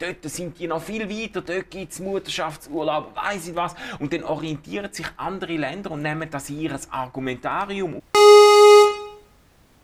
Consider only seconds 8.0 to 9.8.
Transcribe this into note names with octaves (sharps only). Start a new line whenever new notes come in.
G#4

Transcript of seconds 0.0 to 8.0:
dort sind die noch viel weiter, dort gibt es Mutterschaftsurlaub, weiss ich was. Und dann orientieren sich andere Länder und nehmen das in ihr Argumentarium